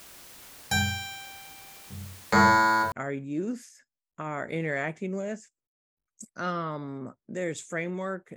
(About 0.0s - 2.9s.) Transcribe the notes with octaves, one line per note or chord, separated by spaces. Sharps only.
G5
A2